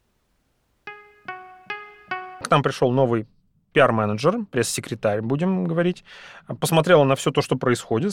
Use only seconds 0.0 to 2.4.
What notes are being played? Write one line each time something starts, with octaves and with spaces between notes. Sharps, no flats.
G#4
F#4
G#4
F#4